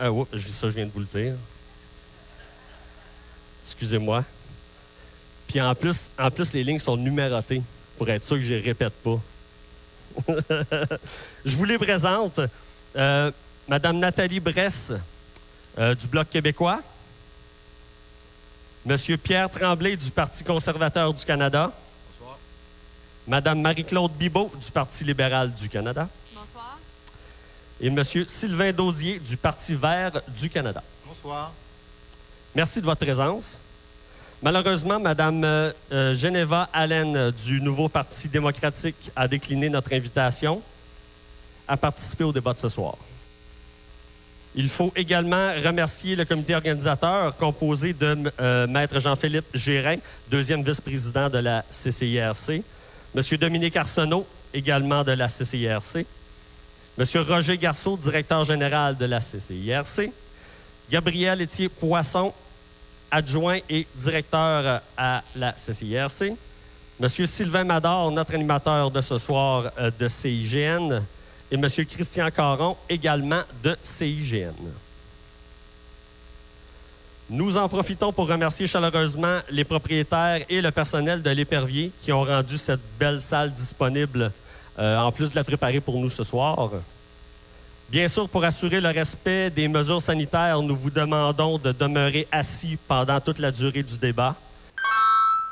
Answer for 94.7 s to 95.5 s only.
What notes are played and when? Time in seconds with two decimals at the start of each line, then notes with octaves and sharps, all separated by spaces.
94.78 G6
94.84 C#6
94.91 E6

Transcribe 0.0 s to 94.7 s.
Ah, oups, je- ça, je viens de vous le dire. Excusez-moi. Puis en plus, en plus, les lignes sont numérotées pour être sûr que je ne les répète pas. je vous les présente. Euh, Madame Nathalie Bresse euh, du Bloc québécois. Monsieur Pierre Tremblay du Parti conservateur du Canada. Bonsoir. Madame Marie-Claude Bibeau du Parti libéral du Canada. Et Monsieur Sylvain Dausier du Parti vert du Canada. Bonsoir. Merci de votre présence. Malheureusement, Mme euh, euh, Geneva Allen du nouveau Parti démocratique a décliné notre invitation à participer au débat de ce soir. Il faut également remercier le comité organisateur composé de euh, Maître Jean-Philippe Gérin, deuxième vice-président de la CCIRC, M. Dominique Arsenault, également de la CCIRC, M. Roger Garceau, directeur général de la CCIRC, Gabriel Étier Poisson, adjoint et directeur à la CCIRC. Monsieur Sylvain Mador, notre animateur de ce soir euh, de CIGN. Et Monsieur Christian Caron, également de CIGN. Nous en profitons pour remercier chaleureusement les propriétaires et le personnel de l'Épervier qui ont rendu cette belle salle disponible, euh, en plus de la préparer pour nous ce soir. Bien sûr, pour assurer le respect des mesures sanitaires, nous vous demandons de demeurer assis pendant toute la durée du débat.